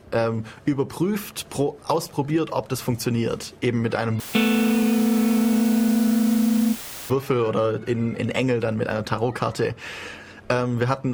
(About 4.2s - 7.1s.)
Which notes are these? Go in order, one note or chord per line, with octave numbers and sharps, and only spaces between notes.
A3 B3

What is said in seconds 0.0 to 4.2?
ähm, überprüft, pro, ausprobiert, ob das funktioniert. Eben mit einem